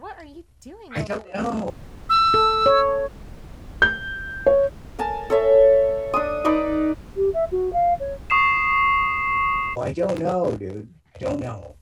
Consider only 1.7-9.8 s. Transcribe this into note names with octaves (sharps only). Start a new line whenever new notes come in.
E6
A4
C#5
G6
C#5
A#4 G#5 A5
A4 C#5 E5
D4 D#6
D#4 B4 D5 A#5
G4
E5
F#4
F5
C#5
C#6 D#6 C7 E7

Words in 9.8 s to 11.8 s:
I don't know, dude. I don't know.